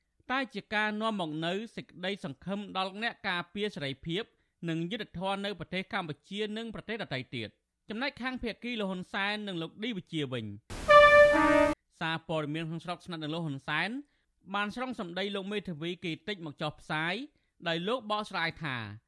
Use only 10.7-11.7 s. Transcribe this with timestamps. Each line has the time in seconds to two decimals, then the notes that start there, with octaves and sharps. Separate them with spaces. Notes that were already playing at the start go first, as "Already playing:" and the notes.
10.90 D5
11.33 D4 D#4